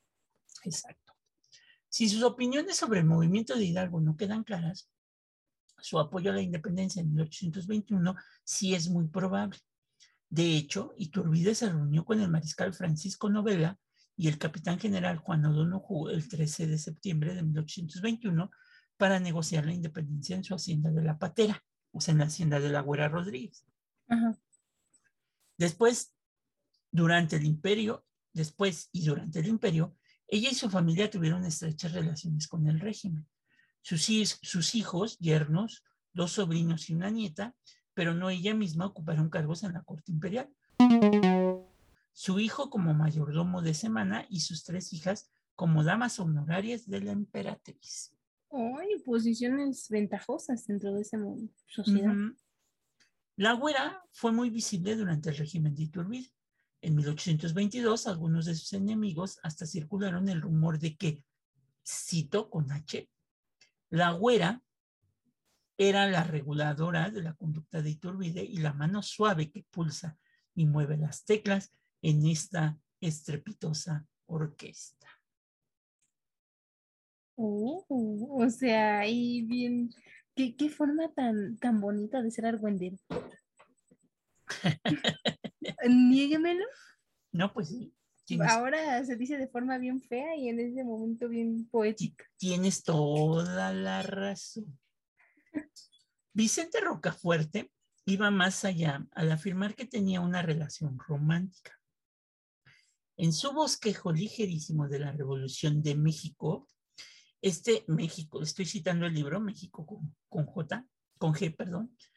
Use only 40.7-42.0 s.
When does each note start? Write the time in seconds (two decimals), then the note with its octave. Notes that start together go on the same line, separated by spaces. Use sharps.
40.80 B3
40.90 A#3
41.02 G#3
41.13 G#3
41.23 F#3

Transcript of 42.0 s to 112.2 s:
Su hijo como mayordomo de semana y sus tres hijas como damas honorarias de la emperatriz. Hay posiciones ventajosas dentro de esa sociedad. La güera fue muy visible durante el régimen de Iturbide. En 1822, algunos de sus enemigos hasta circularon el rumor de que, cito con H, la güera era la reguladora de la conducta de Iturbide y la mano suave que pulsa y mueve las teclas en esta estrepitosa orquesta. Oh, o sea, ahí bien, qué, qué forma tan, tan bonita de ser argüendero. Niéguemelo. No, pues sí. Ahora se dice de forma bien fea y en ese momento bien poética. tienes toda la razón. Vicente Rocafuerte iba más allá al afirmar que tenía una relación romántica. En su bosquejo ligerísimo de la Revolución de México, este México, estoy citando el libro México con, con J, con G, perdón,